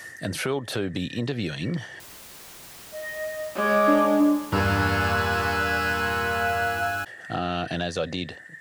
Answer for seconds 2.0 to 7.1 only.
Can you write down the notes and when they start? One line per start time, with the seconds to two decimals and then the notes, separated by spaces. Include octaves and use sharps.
2.92 D#5
3.55 G#3 C#5 D6
3.87 D4
4.53 E2 G2 F4 A#4 G#5 E6 F#6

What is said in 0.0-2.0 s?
and thrilled to be interviewing.